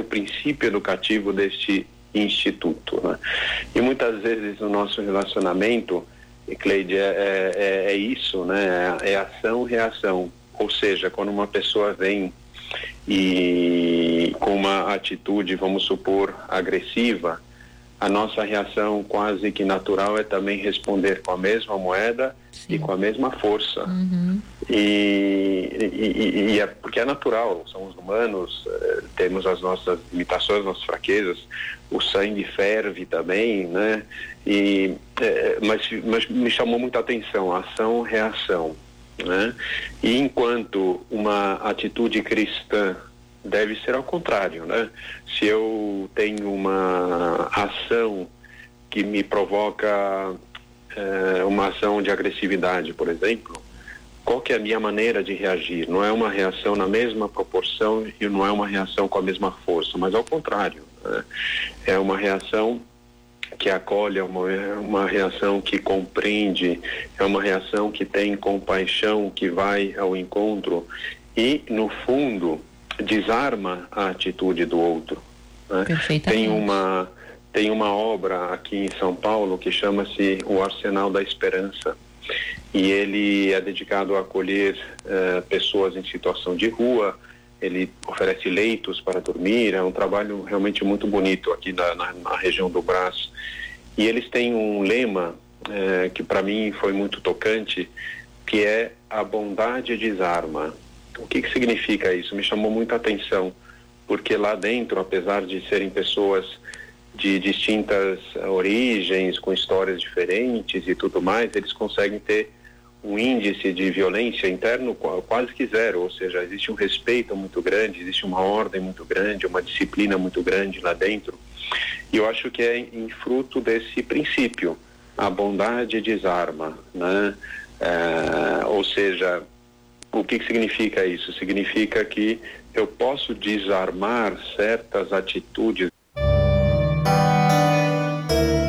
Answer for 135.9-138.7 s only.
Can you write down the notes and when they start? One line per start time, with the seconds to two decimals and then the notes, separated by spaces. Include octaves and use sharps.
136.17 C#2 G2 D5
136.63 D#3
137.06 G3 B3
137.50 D4
138.29 D2 E4 A#4